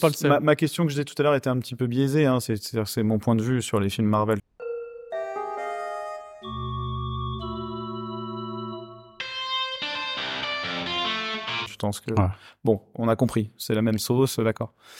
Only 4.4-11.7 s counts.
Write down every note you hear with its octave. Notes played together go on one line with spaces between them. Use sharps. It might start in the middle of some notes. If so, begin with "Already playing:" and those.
A#4 B4
G4 E5
G#4
D#5 F5
D2 B2 C#6 D6
A#2 A3 F#4 B5 E6
C5
D4
C5
C2
D5
F2
F4
A3
A#2